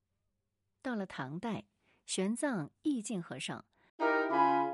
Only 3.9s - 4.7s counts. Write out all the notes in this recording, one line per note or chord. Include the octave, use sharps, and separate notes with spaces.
D#4 E4 G4 A#4
C#3 F4 G#5 B5